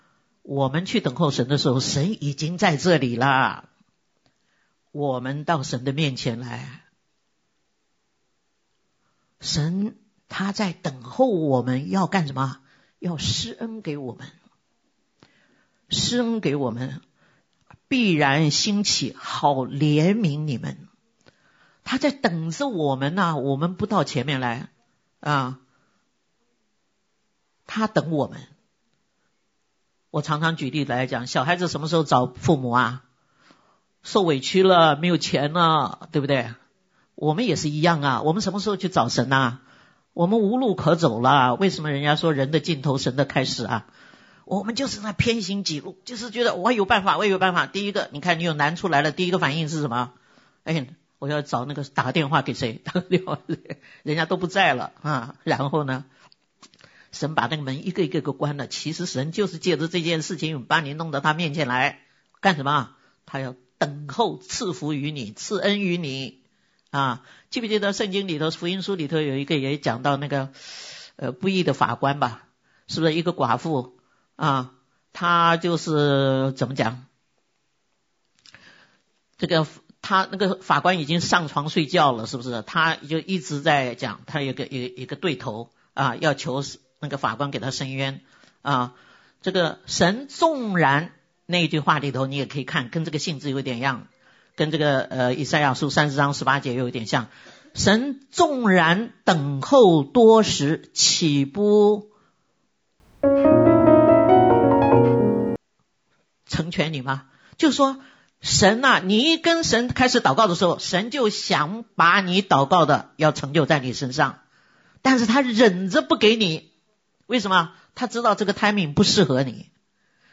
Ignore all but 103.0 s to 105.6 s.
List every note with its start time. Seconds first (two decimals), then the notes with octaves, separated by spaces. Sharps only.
103.23 C#4 C#5
103.44 D#4 D#5
103.51 A#2
103.65 E4 E5
103.80 A#2
103.86 D#4 D#5
104.07 C#4 E4 E5
104.28 F#4 F#5
104.36 A#2
104.50 A#4 A#5
104.63 C#4
104.71 A#5
104.82 G#5
104.91 B2 A#4 A#5
105.20 G#3